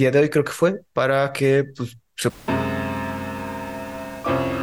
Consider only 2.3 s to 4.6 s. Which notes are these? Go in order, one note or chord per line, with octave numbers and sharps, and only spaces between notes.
F#2 C3 G#3
C2 F2 C4 C#4 E4 D6